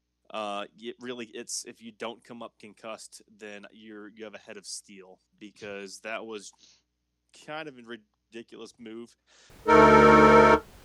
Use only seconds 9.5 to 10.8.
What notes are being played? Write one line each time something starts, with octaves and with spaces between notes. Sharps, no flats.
D2 A3 D#4 A4 A#4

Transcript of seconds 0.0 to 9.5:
Uh, it really, it's if you don't come up concussed, then you're you have a head of steel because that was kind of a ridiculous move.